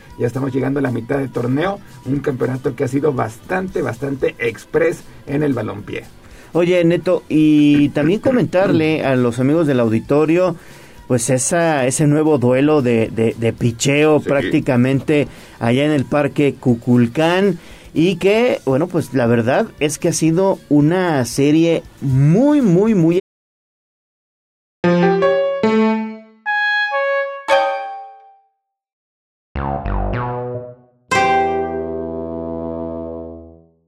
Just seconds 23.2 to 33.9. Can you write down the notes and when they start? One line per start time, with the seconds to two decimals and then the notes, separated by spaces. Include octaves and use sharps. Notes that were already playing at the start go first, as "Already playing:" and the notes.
24.84 F3
25.03 G4
25.22 C#5
25.63 A3
26.47 G#5
26.93 C#5
27.48 A4 C#5 D#5 G5
29.55 C#2
29.85 G1
30.13 B2
31.11 E2 G4 C5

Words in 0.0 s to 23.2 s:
Ya estamos llegando a la mitad del torneo, un campeonato que ha sido bastante, bastante express en el balompié. Oye, Neto, y también comentarle a los amigos del auditorio, pues esa, ese nuevo duelo de, de, picheo prácticamente allá en el parque Cuculcán y que, bueno, pues la verdad es que ha sido una serie muy, muy, muy